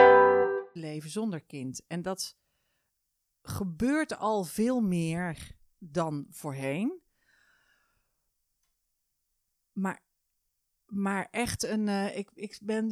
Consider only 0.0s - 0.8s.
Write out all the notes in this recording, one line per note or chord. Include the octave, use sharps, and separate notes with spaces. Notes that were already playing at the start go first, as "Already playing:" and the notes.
Already playing: F#2 B3 G4 B4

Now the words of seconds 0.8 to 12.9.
leven zonder kind. En dat gebeurt al veel meer dan voorheen. Maar, maar echt een. Uh, ik, ik ben,